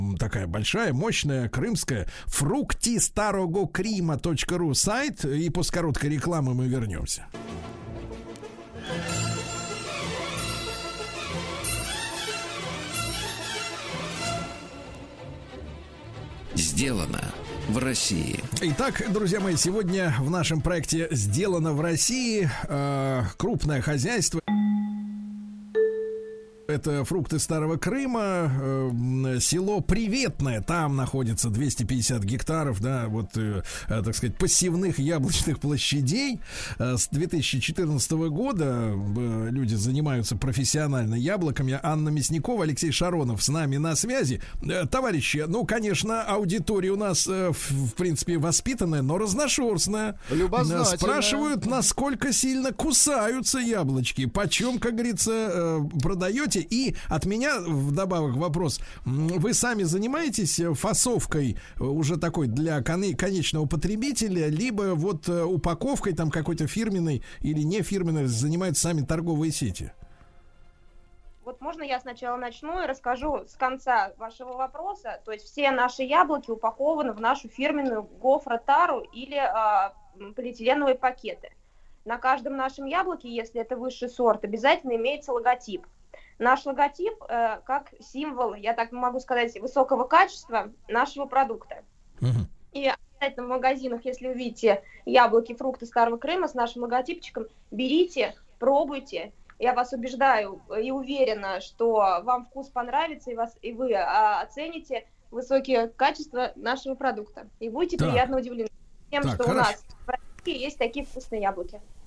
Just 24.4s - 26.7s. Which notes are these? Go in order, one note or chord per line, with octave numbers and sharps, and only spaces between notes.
G#3
A4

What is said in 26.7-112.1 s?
Это фрукты Старого Крыма, э, село Приветное. Там находится 250 гектаров, да, вот, э, э, так сказать, посевных яблочных площадей. Э, с 2014 года э, люди занимаются профессионально яблоками. Анна Мясникова, Алексей Шаронов с нами на связи. Э, товарищи, ну, конечно, аудитория у нас, э, в, в принципе, воспитанная, но разношерстная. Любознательная. Э, Спрашивают, насколько сильно кусаются яблочки. Почем, как говорится, э, продаете? И от меня вдобавок вопрос. Вы сами занимаетесь фасовкой э, уже такой для коне- конечного потребителя, либо вот э, упаковкой там какой-то фирменной или не фирменной занимаются сами торговые сети? Вот можно я сначала начну и расскажу с конца вашего вопроса. То есть все наши яблоки упакованы в нашу фирменную гофротару или а, полиэтиленовые пакеты. На каждом нашем яблоке, если это высший сорт, обязательно имеется логотип. Наш логотип э, как символ, я так могу сказать, высокого качества нашего продукта. И обязательно в магазинах, если увидите яблоки, фрукты Старого Крыма с нашим логотипчиком, берите, пробуйте. Я вас убеждаю и уверена, что вам вкус понравится, и, вас, и вы а, оцените высокие качества нашего продукта. И будете Так. приятно удивлены тем, Так, что хорошо. у нас в России есть такие вкусные яблоки.